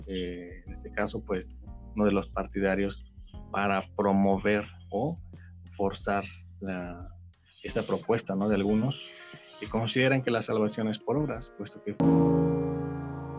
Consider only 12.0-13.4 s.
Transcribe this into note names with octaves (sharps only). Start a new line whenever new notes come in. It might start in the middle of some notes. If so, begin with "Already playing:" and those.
Already playing: E2 C#3 E3 A#3 C#4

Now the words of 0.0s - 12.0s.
eh, en este caso pues uno de los partidarios para promover o forzar la, esta propuesta ¿no? de algunos que consideran que la salvación es por obras, puesto que